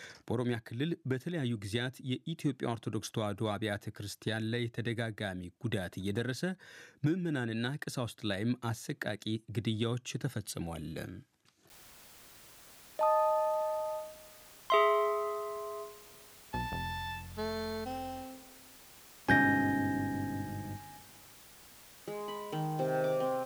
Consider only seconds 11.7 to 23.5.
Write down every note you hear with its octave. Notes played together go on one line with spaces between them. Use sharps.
D#5 A5 D#6
G#4 E5 C6
B1 A5
F1
A3
C4
G1 G#2 B2 C#4 G#5 G6 A#6
G#3
B5
D#3
C3
D6
C4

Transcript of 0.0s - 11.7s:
በኦሮሚያ ክልል በተለያዩ ጊዜያት የኢትዮጵያ ኦርቶዶክስ ተዋሕዶ አብያተ ክርስቲያን ላይ ተደጋጋሚ ጉዳት እየደረሰ ምዕመናንና ቀሳውስት ላይም አሰቃቂ ግድያዎች ተፈጽሟል።